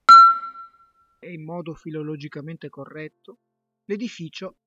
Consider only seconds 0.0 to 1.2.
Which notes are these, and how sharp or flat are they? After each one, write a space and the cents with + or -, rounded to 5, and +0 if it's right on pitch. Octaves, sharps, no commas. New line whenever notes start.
E6 +45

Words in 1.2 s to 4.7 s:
e in modo filologicamente corretto, l'edificio